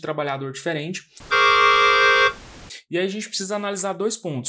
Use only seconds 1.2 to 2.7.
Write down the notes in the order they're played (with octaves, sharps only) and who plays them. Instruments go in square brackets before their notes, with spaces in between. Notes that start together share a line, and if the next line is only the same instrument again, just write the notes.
[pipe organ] G#4 A#4 C5 C#6 D6 G6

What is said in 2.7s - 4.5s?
E aí a gente precisa analisar dois pontos.